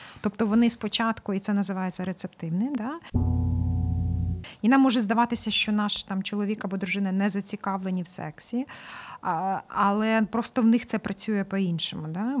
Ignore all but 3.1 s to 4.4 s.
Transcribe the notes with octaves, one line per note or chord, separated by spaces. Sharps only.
A1 F2 B2 B3